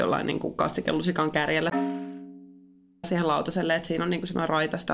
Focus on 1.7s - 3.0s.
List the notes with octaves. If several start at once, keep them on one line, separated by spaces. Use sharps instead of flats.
F#3 C4 C#4 G#4 F5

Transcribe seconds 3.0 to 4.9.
siihen lautaselle, että siinä on niinku semmoinen raitasta